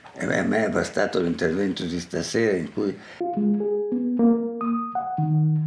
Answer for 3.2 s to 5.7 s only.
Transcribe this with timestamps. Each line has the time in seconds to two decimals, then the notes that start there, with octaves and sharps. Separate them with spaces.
3.21 F4
3.37 G#3
3.60 G#4
3.92 B3
4.19 A#3
4.61 D#6
4.95 F#5
5.18 D#3